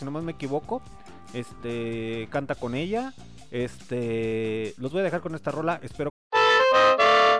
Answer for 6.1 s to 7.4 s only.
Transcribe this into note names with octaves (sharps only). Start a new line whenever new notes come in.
A4 B4 A5
C5
C4 C5 D#5
A3 D5 F5